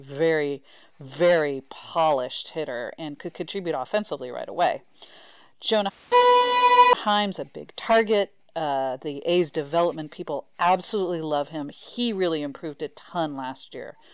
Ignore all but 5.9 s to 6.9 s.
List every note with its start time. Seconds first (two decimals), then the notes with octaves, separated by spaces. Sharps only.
6.13 B4